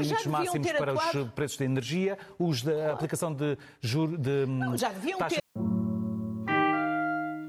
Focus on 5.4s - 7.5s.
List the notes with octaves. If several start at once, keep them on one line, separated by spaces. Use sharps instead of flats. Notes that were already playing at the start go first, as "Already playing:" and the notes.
F#2 A2
D#3 G4 B6
F5